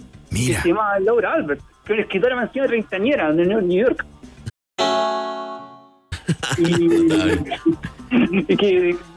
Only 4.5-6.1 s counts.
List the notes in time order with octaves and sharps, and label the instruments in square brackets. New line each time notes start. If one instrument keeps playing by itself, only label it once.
[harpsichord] F#3 A3 C#4